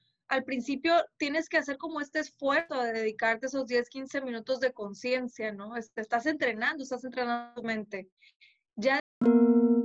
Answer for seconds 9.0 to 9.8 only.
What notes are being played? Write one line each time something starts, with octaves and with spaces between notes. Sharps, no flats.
A#3 B3 A#4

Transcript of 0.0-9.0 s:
al principio tienes que hacer como este esfuerzo de dedicarte esos 10, 15 minutos de conciencia, ¿no? Estás entrenando, estás entrenando tu mente. Ya